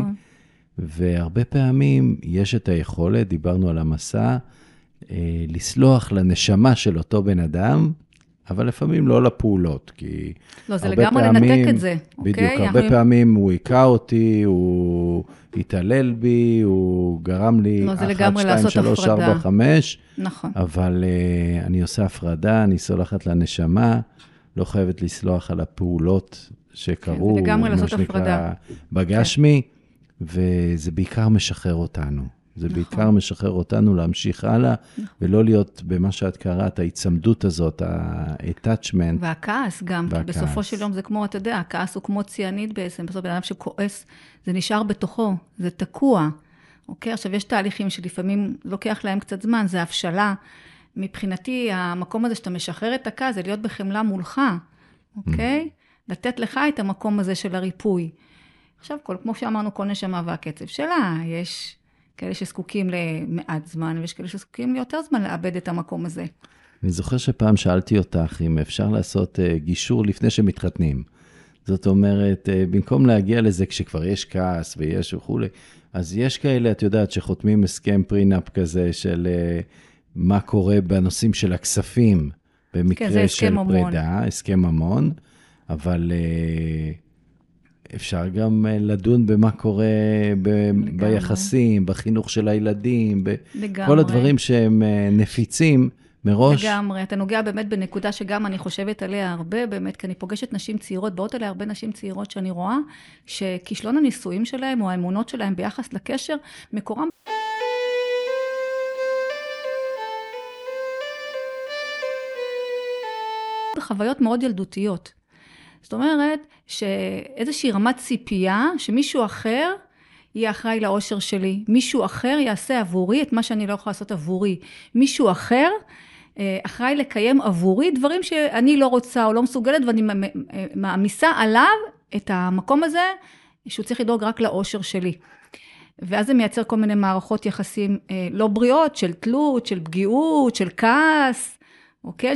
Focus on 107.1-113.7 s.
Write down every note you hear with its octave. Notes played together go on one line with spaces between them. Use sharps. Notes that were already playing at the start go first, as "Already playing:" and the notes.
A4
B4
C5
C5
D5
C5
A4
B4
C5
D5
C5
D5
C5
B4
A4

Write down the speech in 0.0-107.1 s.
נכון. והרבה פעמים יש את היכולת, דיברנו על המסע, אה, לסלוח לנשמה של אותו בן אדם, אבל לפעמים לא לפעולות, כי לא, זה לגמרי פעמים, לנתק את זה, בדיוק, אוקיי? הרבה אנחנו... פעמים הוא היכה אותי, הוא התעלל בי, הוא גרם לי לא, 1, 2, 3, 4, 5. נכון. אבל uh, אני עושה הפרדה, אני סולחת לנשמה, לא חייבת לסלוח על הפעולות שקרו, כן, מה שנקרא, בגשמי, כן. וזה בעיקר משחרר אותנו. זה נכון. בעיקר משחרר אותנו להמשיך הלאה, נכון. ולא להיות במה שאת קראת, ההיצמדות הזאת, ה-attachment. והכעס גם, והכעס. כי בסופו של יום זה כמו, אתה יודע, הכעס הוא כמו ציאנית בעצם, בסוף בן אדם שכועס, זה נשאר בתוכו, זה תקוע. אוקיי? עכשיו, יש תהליכים שלפעמים לוקח להם קצת זמן, זה הבשלה. מבחינתי, המקום הזה שאתה משחרר את הכעס, זה להיות בחמלה מולך, אוקיי? Mm. לתת לך את המקום הזה של הריפוי. עכשיו, כל, כמו שאמרנו, כל נשמה והקצב שלה, יש כאלה שזקוקים למעט זמן, ויש כאלה שזקוקים ליותר זמן לעבד את המקום הזה. אני זוכר שפעם שאלתי אותך אם אפשר לעשות uh, גישור לפני שמתחתנים. זאת אומרת, uh, במקום להגיע לזה כשכבר יש כעס ויש וכולי, אז יש כאלה, את יודעת, שחותמים הסכם prenup כזה של uh, מה קורה בנושאים של הכספים, במקרה כן, של פרידה, הסכם ממון, אבל uh, אפשר גם אה, לדון במה קורה ב- ביחסים, בחינוך של הילדים, בכל הדברים שהם אה, נפיצים. מראש. לגמרי, אתה נוגע באמת בנקודה שגם אני חושבת עליה הרבה, באמת, כי אני פוגשת נשים צעירות, באות אליי הרבה נשים צעירות שאני רואה, שכישלון הנישואים שלהם או האמונות שלהם ביחס לקשר, מקורם